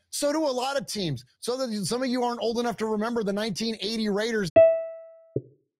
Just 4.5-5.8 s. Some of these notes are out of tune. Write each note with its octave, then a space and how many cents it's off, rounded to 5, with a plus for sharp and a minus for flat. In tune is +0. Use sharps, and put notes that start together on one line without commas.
E5 -10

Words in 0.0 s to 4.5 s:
So do a lot of teams. So that some of you aren't old enough to remember the 1980 Raiders.